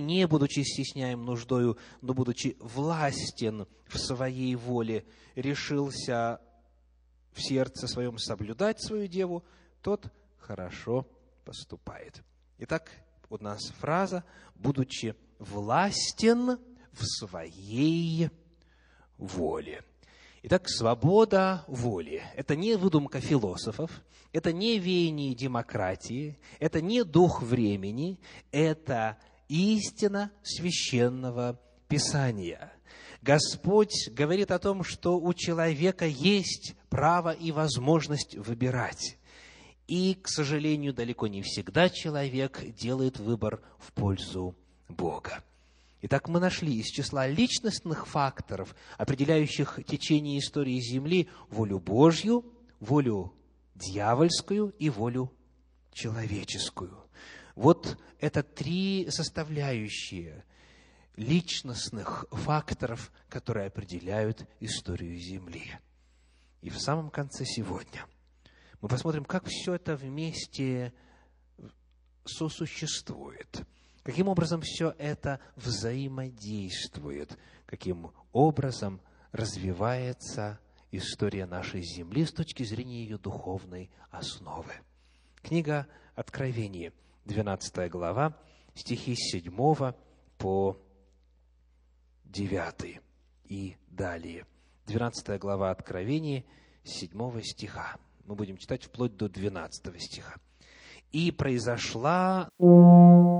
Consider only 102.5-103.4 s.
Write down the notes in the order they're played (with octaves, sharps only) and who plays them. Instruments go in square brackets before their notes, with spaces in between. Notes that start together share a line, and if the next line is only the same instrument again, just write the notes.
[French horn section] F3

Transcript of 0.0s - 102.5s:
не будучи стесняем нуждою, но будучи властен в своей воле, решился в сердце своем соблюдать свою деву, тот хорошо поступает. Итак, у нас фраза «будучи властен в своей воле». Итак, свобода воли– это не выдумка философов, это не веяние демократии, это не дух времени, это истина священного Писания. Господь говорит о том, что у человека есть право и возможность выбирать. И, к сожалению, далеко не всегда человек делает выбор в пользу Бога. Итак, мы нашли из числа личностных факторов, определяющих течение истории Земли, волю Божью, волю дьявольскую и волю человеческую. Вот это три составляющие личностных факторов, которые определяют историю Земли. И в самом конце сегодня мы посмотрим, как все это вместе сосуществует, каким образом все это взаимодействует, каким образом развивается история нашей земли с точки зрения ее духовной основы. Книга Откровения– 12 глава, стихи с 7 по 9 и далее. 12 глава Откровения, 7 стиха. Мы будем читать вплоть до 12 стиха. «И произошла